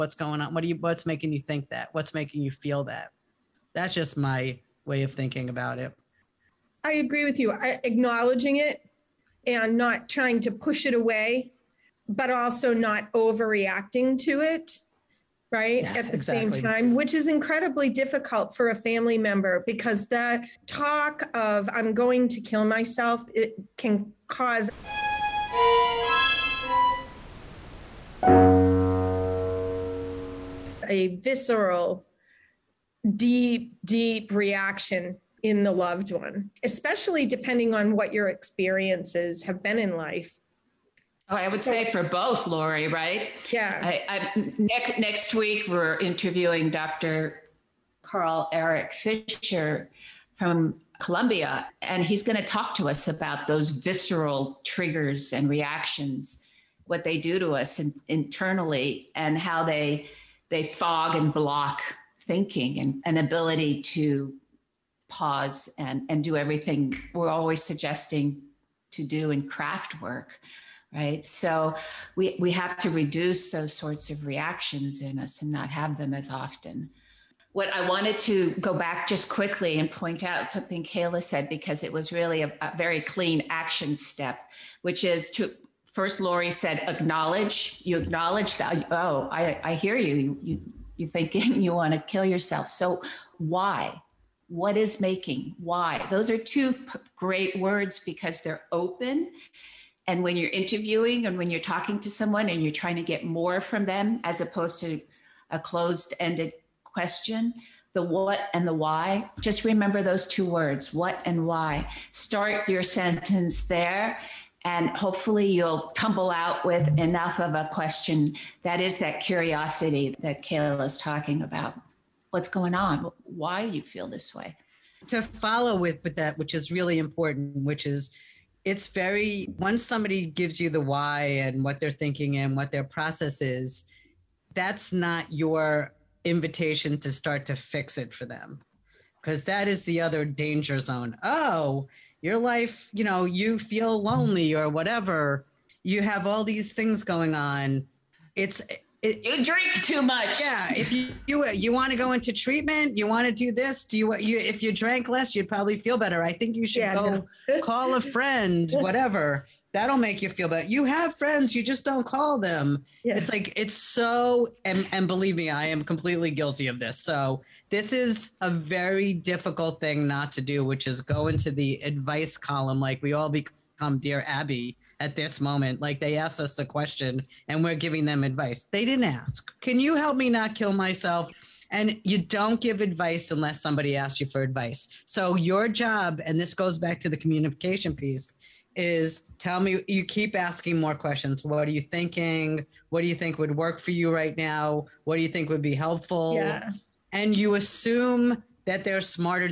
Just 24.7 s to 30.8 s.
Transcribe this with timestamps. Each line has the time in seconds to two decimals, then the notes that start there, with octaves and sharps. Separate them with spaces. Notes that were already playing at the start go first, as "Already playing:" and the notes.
24.88 G#5
25.53 A#4 F5 B5
26.03 C6 E6 G#6
26.62 C4 B5
28.23 F#2 F#5